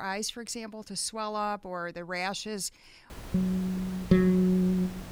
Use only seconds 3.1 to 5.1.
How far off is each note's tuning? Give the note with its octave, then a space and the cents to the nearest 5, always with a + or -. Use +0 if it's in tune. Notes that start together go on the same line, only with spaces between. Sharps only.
F#3 +5
F#3 -10